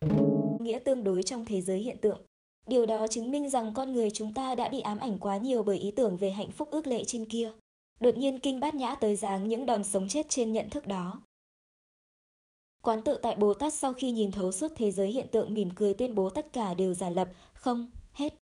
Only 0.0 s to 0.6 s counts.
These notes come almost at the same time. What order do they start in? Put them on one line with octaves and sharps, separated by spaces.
D#3 D3 G#3 A3 C#4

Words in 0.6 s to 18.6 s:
nghĩa tương đối trong thế giới hiện tượng. Điều đó chứng minh rằng con người chúng ta đã bị ám ảnh quá nhiều bởi ý tưởng về hạnh phúc ước lệ trên kia. Đột nhiên kinh bát nhã tới dáng những đòn sống chết trên nhận thức đó. Quán tự tại Bồ Tát sau khi nhìn thấu suốt thế giới hiện tượng mỉm cười tuyên bố tất cả đều giả lập, không, hết,